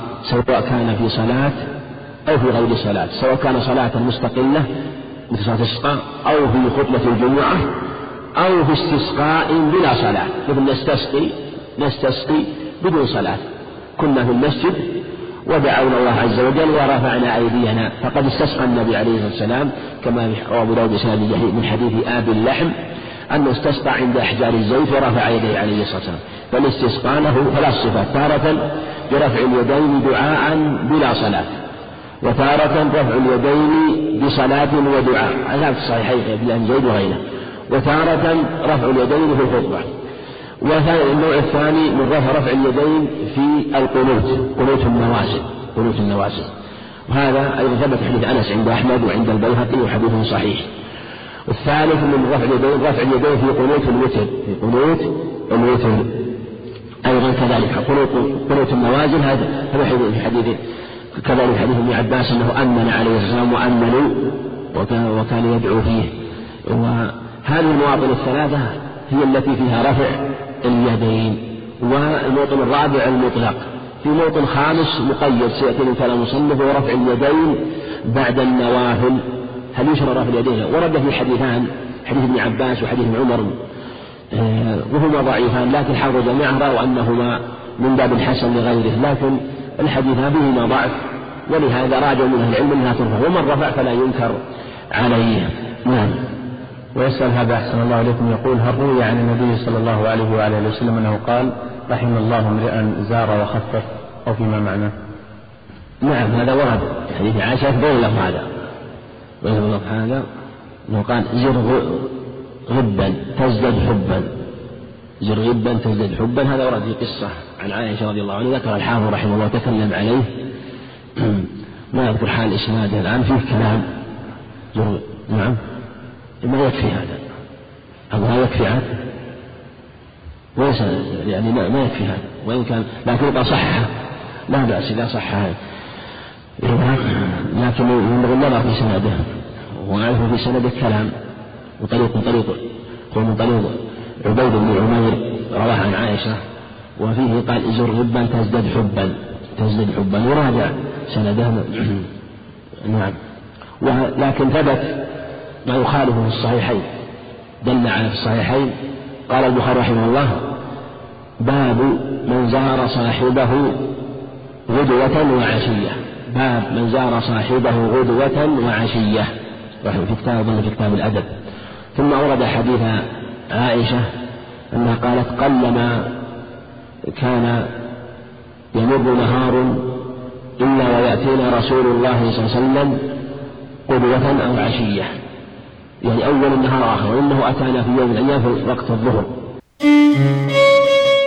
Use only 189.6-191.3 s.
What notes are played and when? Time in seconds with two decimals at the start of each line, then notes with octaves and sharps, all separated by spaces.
189.82 D4
190.17 C#3
190.51 C#5
190.87 C#5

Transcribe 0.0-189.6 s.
سواء كان في صلاة أو في غير صلاة سواء كان صلاة مستقلة مثل صلاة الاستسقاء أو في خطبة الجمعة أو في استسقاء بلا صلاة. مثل نستسقي نستسقي بدون صلاة. كنا في المسجد ودعونا الله عز وجل ورفعنا أيدينا. فقد استسقى النبي عليه الصلاة والسلام كما في أبو داود من حديث آب اللحم. أنه استسقى عند أحجار الزيت ورفع يديه عليه الصلاة والسلام. فالاستسقاء له ثلاث صفات تارة برفع اليدين دعاء بلا صلاة. وتارة رفع اليدين بصلاة ودعاء. هذا في الصحيحين أبي زيد وغيره. وتارة رفع اليدين في الخطبة. والنوع الثاني من رفع رفع اليدين في القنوت. قنوت النوازل. قنوت النوازل. وهذا أيضا ثبت حديث أنس عند أحمد وعند البيهقي وحديث صحيح. والثالث من رفع اليدين رفع اليدين في قنوت الوتر في قنوت الوتر. أيضا كذلك قنوت قنوت النوازل هذا هذا في حديث كذلك حديث ابن عباس أنه أمن عليه والسلام وأمنوا وكان, يدعو فيه. وهذه المواطن الثلاثة هي التي فيها رفع اليدين والموطن الرابع المطلق. في موطن خامس مقيد سيأتي كلام المصنف هو رفع اليدين بعد النوافل. هل يشرع رفع اليدين؟ ورد في حديثان حديث ابن عباس وحديث ابن عمر. آه، وهما ضعيفان لكن حافظ جميعا رأوا أنهما من باب الحسن لغيره. لكن الحديثان فيهما ضعف ولهذا راجعوا من أهل العلم أنها ترفع. ومن رفع فلا ينكر عليه. نعم. ويسأل هذا أحسن الله إليكم. يقول هل روي عن النبي صلى الله عليه وآله وسلم أنه قال رحم الله امرئا زار وخفف؟ أو فيما معناه نعم هذا ورد في حديث عائشة غير له هذا. له هذا أنه قال زر غبا تزدد حبا. زر غبا تزدد حبا. هذا ورد في قصة عن عائشة رضي الله عنها. ذكر الحافظ رحمه الله تكلم عليه. ما أذكر حال إسناده الآن. فيه كلام زر نعم. ما يكفي هذا. أو ما يكفي عاد ليس يعني ما, يكفي هذا. وإن كان لكن إذا صح لا بأس إذا صح لكن ينبغي النظر في سنده. وأعرف في سنده كلام وطريق طريق هو من طريق عبيد بن عمير رواه عن عائشة. وفيه قال ازر غبا تزدد حبا تزدد حبا يراجع سنده. نعم. ولكن ثبت ما يخالفه في الصحيحين. دل على في الصحيحين. قال البخاري رحمه الله باب من زار صاحبه غدوة وعشية. باب من زار صاحبه غدوة وعشية. في كتاب في كتاب الأدب. ثم أورد حديث عائشة أنها قالت قلما كان يمر نهار إلا ويأتينا رسول الله صلى الله عليه وسلم قدوة أو عشية. يعني أول النهار آخر وإنه أتانا في يوم من الأيام في وقت الظهر.